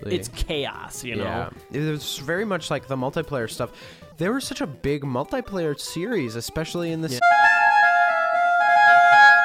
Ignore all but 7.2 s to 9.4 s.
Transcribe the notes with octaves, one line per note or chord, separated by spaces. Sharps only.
F5
G#5
A5
G#5
G#5
F5
E5
F5
G#5
F5
G#5
F5
G#5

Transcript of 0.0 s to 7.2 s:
It's chaos, you know. Yeah, it was very much like the multiplayer stuff. They were such a big multiplayer series, especially in the Yeah.